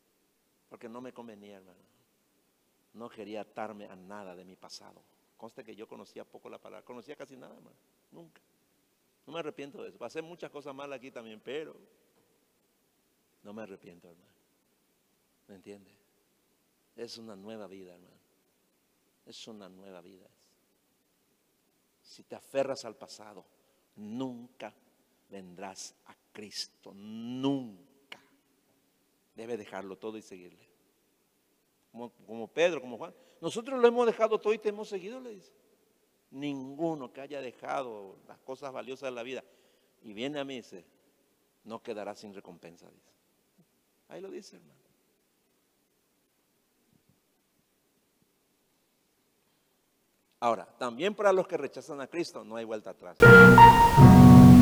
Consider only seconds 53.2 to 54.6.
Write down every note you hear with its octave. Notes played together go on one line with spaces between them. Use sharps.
B1 A#4
A#5
C#2 F#2 B2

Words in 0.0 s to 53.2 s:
Porque no me convenía, hermano. No quería atarme a nada de mi pasado. Conste que yo conocía poco la palabra, conocía casi nada, hermano, nunca. No me arrepiento de eso. Pasé muchas cosas malas aquí también, pero no me arrepiento, hermano. ¿Me entiende? Es una nueva vida, hermano. Es una nueva vida. Si te aferras al pasado, nunca vendrás a Cristo. Nunca. Debe dejarlo todo y seguirle. Como, Pedro, como Juan. Nosotros lo hemos dejado todo y te hemos seguido, le dice. Ninguno que haya dejado las cosas valiosas de la vida y viene a mí dice, no quedará sin recompensa, dice. Ahí lo dice, hermano. Ahora, también para los que rechazan a Cristo no hay vuelta atrás.